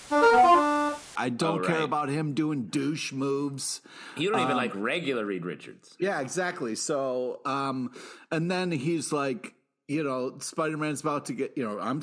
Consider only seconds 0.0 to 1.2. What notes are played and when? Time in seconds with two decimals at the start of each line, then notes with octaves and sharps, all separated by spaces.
0.11 D4
0.22 A#4
0.32 B3
0.43 F4
0.54 D4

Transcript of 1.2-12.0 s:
I don't oh, care about him doing douche moves. You don't even Um, like regular Reed Richards. Yeah, exactly. So, um, and then he's like, you know, Spider Man's about to get, you know, I'm